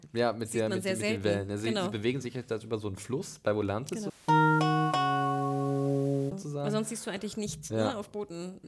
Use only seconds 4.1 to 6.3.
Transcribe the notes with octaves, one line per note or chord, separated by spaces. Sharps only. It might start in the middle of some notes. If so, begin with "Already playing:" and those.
D#3 A#4
F#4
C#3 F#4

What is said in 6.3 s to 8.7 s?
sozusagen. Aber sonst siehst du eigentlich nichts ja. ne, auf Booten.